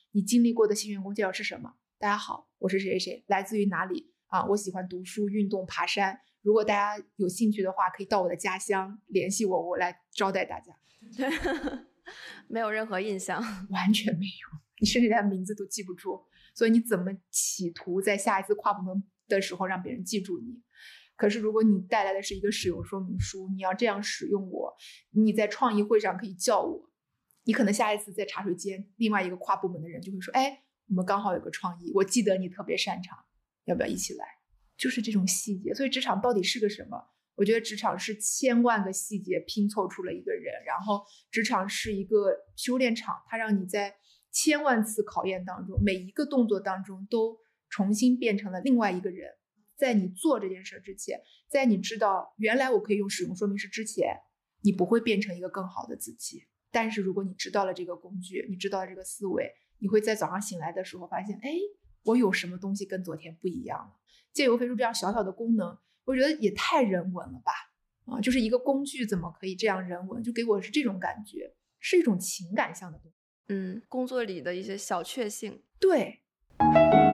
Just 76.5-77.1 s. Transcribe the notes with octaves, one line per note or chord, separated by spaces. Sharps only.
D#2 G#5
E5
D#3 G#3 C#4 F#5